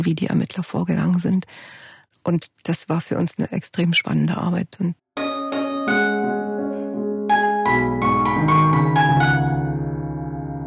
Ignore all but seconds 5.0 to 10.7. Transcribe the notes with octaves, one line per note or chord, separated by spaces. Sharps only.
C#4 D#5
C#4 D#5
G#3 F#5
G#3
C#4
G#3
G#3 G#5
B1 B5
G#2 C#6
B5
D#3
C#6
C#3 B5
G#5
C#2
F#5